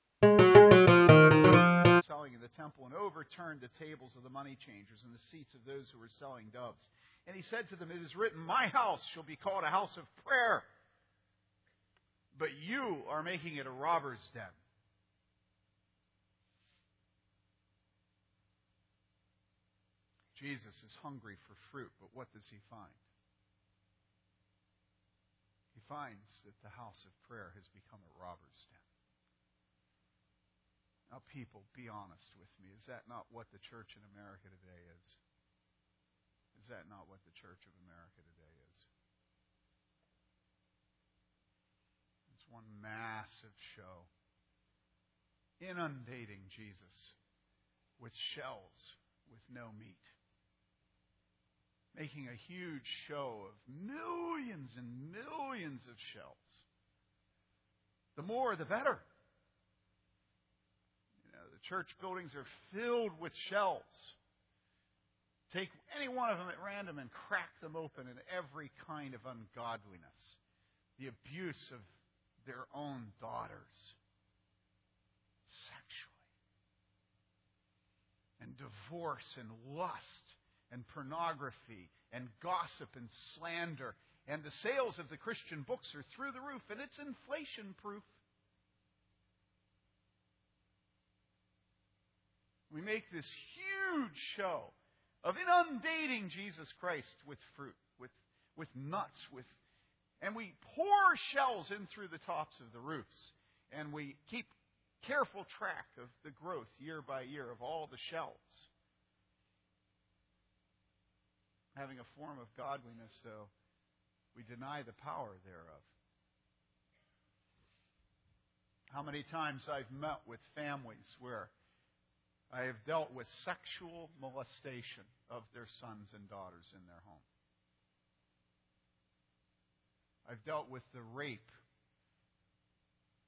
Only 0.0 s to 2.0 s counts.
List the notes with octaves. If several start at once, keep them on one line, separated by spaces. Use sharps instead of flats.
G#3
F#3
G#3
F#3
F3
D#3
D#3
F#3
F3
F3